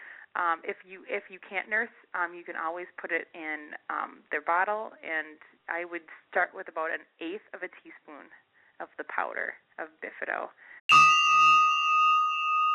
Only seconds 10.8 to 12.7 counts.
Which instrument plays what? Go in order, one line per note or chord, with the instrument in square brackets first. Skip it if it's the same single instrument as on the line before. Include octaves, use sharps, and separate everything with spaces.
[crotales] D6 D#6 E7 F7